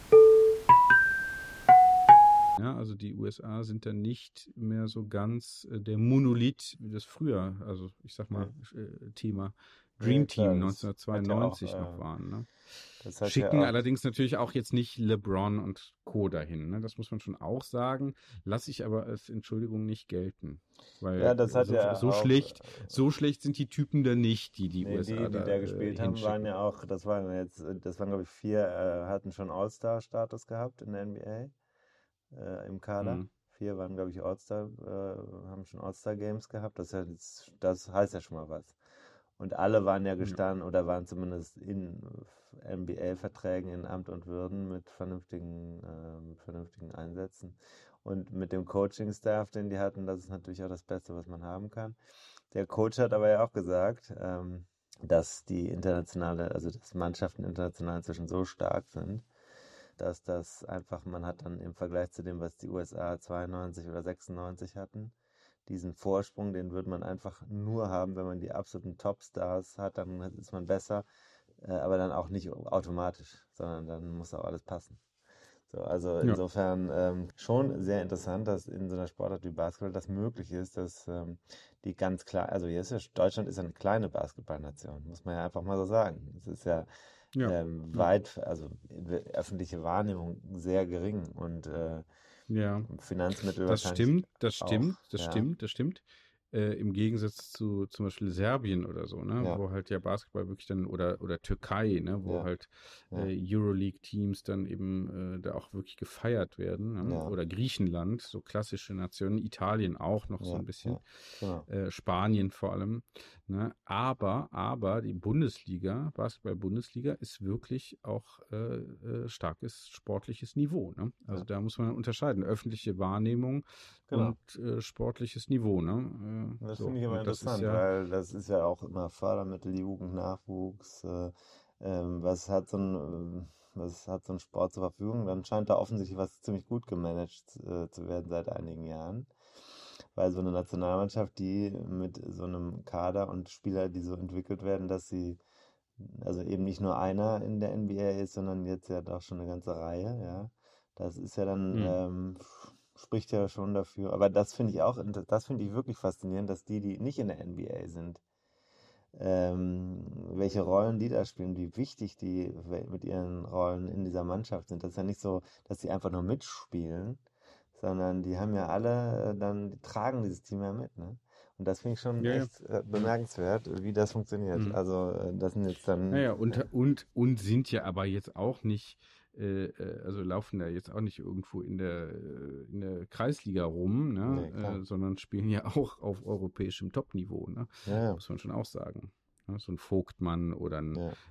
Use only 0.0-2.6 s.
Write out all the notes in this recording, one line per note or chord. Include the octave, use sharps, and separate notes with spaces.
A4
B5
G6
F#5
G#5